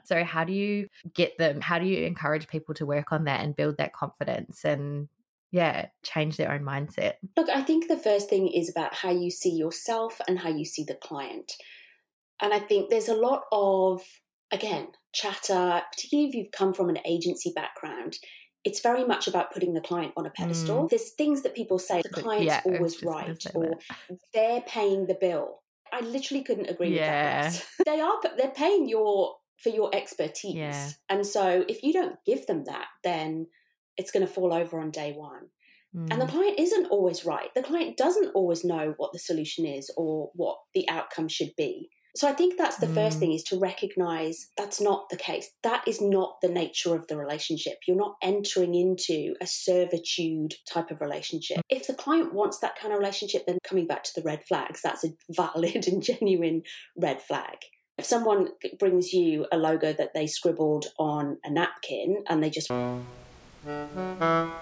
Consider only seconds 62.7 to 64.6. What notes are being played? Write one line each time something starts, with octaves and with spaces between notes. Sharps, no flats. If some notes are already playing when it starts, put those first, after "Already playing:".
Already playing: B2
D3
F#3
E3